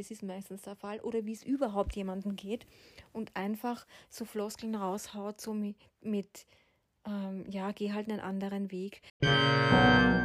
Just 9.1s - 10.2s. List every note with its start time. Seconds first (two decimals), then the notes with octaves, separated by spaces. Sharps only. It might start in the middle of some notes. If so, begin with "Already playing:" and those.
9.22 A#2 C#3 G6
9.71 B1 B2 F#3